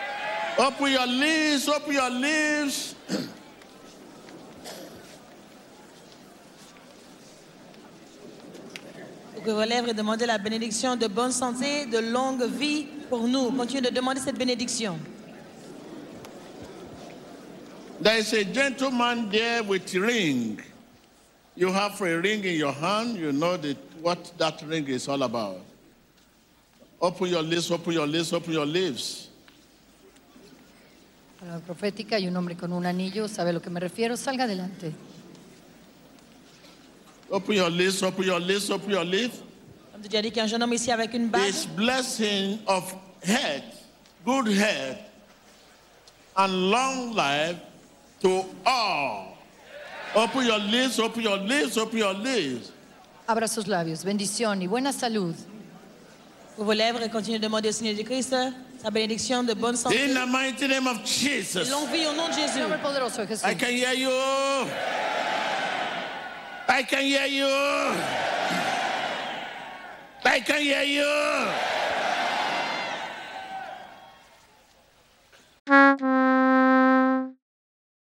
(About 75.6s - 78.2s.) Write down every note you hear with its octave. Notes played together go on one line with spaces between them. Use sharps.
C#4
C4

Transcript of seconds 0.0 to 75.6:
Open your lips, open your lips. Ouvrez vos lèvres et demandez la bénédiction de bonne santé, de longue vie pour nous. Continuez de demander cette bénédiction. There is a gentleman there with ring. You have a ring in your hand. You know that what that ring is all about. Open your lips, open your lips, open your lips. Para la profética hay un hombre con un anillo, sabe a lo que me refiero, salga adelante. Open your lips, open your lips, open your lips. Comme tu as dit qu'il y a un jeune homme ici avec une bague. This blessing of health, good health, and long life to all. Open your lips, open your lips, open your lips. Abra sus labios, bendición y buena salud. Ouvrez vos lèvres et continuez de demander au Seigneur de Christ euh, sa bénédiction de bonne santé. In the mighty name of Et Jesus. longue vie au nom de En Jésus. el nombre poderoso de Jesús. I can hear you. I can hear you. I can hear you.